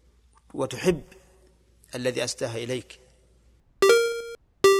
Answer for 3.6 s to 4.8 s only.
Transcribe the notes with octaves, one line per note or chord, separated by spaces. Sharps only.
G4
A#4
G4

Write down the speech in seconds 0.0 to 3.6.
وتحب الذي أستاه إليك.